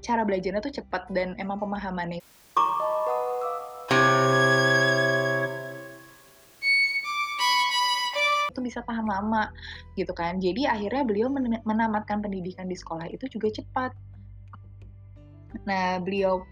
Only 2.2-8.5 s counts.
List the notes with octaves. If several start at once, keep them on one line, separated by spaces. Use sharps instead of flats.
A#5 C#6 D6
D#5 A5 B5
B4 F#5 D#6
F5 D6 E6
C3 E4 C#5 G#6
C#7
D6
B5 C#6
B5
D5 D6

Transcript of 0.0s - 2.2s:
cara belajarnya tuh cepat dan emang pemahamannya